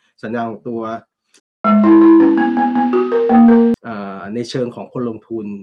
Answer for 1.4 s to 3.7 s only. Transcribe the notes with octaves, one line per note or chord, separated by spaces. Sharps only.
G#3
E4
E4
C#4
B3
B3
B3
F#4
A#4
A#3
A#4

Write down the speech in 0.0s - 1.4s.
สัญญาของตัว